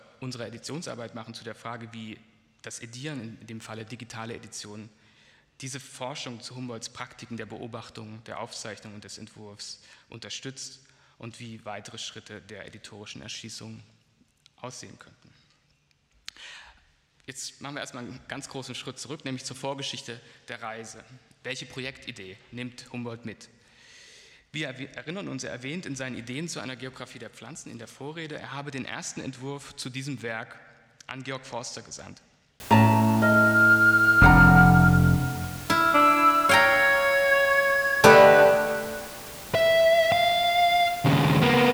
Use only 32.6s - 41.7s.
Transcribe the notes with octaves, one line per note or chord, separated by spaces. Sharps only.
A2 C#4 A5 A#5
D#5 F6
F1 D4 F#5 A#5
E4 F6
D4 E6
C#5 F5 G5 A#5 G#6
D3 A3 G4 B4 D#5
E5
F5
D#2 C#3
A#3 B3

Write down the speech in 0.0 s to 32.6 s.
unserer Editionsarbeit machen, zu der Frage, wie das Edieren, in dem Falle digitale Editionen, diese Forschung zu Humboldts Praktiken der Beobachtung, der Aufzeichnung und des Entwurfs unterstützt und wie weitere Schritte der editorischen Erschließung aussehen könnten. Jetzt machen wir erstmal einen ganz großen Schritt zurück, nämlich zur Vorgeschichte der Reise. Welche Projektidee nimmt Humboldt mit? Wir erinnern uns, er erwähnt in seinen Ideen zu einer Geografie der Pflanzen in der Vorrede, er habe den ersten Entwurf zu diesem Werk an Georg Forster gesandt